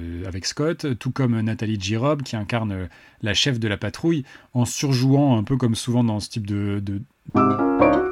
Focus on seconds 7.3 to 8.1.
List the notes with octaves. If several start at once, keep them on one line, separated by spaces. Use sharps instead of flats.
G#2 C3 D6 E6
C#4 F4 A#4
C#2 D4 D#4 C#5 D7
F#4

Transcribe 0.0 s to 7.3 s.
avec Scott, tout comme Nathalie Girob qui incarne la chef de la patrouille en surjouant un peu comme souvent dans ce type de,